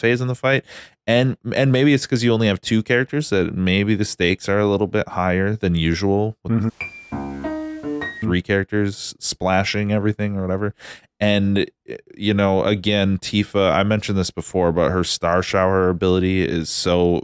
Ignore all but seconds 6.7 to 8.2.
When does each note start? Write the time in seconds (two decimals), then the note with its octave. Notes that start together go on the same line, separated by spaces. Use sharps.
6.81 D7
7.12 C#2
7.44 D#4
7.83 D3
8.01 A#6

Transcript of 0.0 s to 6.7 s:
phase in the fight. And and maybe it's because you only have two characters that maybe the stakes are a little bit higher than usual with mm-hmm.